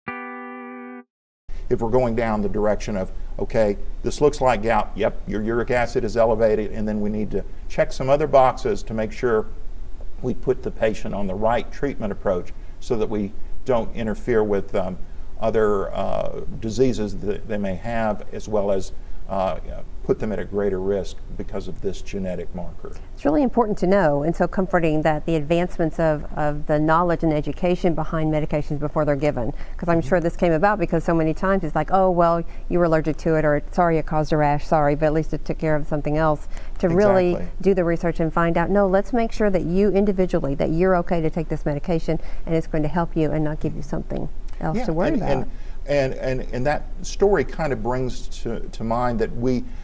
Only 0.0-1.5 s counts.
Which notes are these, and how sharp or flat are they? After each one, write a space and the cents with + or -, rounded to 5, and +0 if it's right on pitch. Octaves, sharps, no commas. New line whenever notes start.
B3 +0 G4 +0